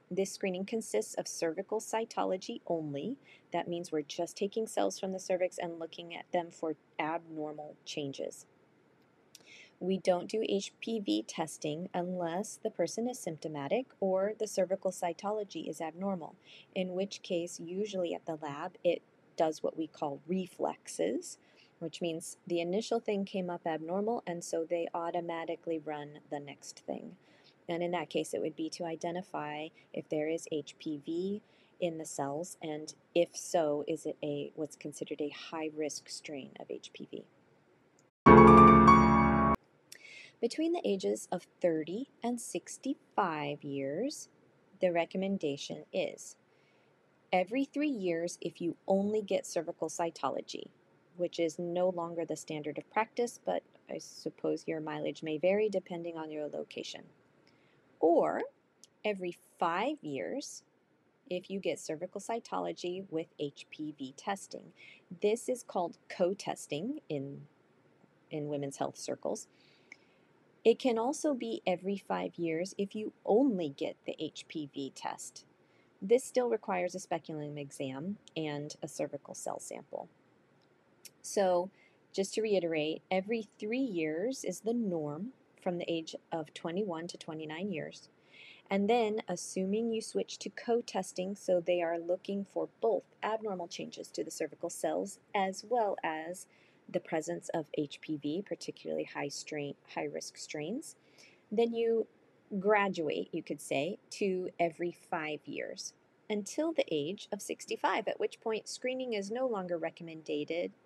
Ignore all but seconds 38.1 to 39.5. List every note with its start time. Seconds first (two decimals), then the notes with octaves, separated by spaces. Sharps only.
38.26 D2 C#3 F3 A3 C#6
38.37 C#6
38.47 D6
38.57 D6
38.67 D6
38.87 C#6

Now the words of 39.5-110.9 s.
Between the ages of 30 and 65 years, the recommendation is every three years if you only get cervical cytology which is no longer the standard of practice, but I suppose your mileage may vary depending on your location. Or every five years, if you get cervical cytology with HPV testing. This is called co testing in, in women's health circles. It can also be every five years if you only get the HPV test. This still requires a speculum exam and a cervical cell sample. So, just to reiterate, every three years is the norm from the age of 21 to 29 years. And then, assuming you switch to co testing, so they are looking for both abnormal changes to the cervical cells as well as the presence of HPV, particularly high strain, high risk strains. Then you graduate, you could say, to every five years until the age of 65, at which point screening is no longer recommended.